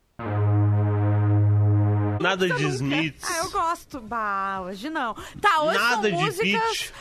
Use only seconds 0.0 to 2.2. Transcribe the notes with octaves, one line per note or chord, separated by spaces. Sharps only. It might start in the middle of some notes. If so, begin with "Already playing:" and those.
A#2
G#2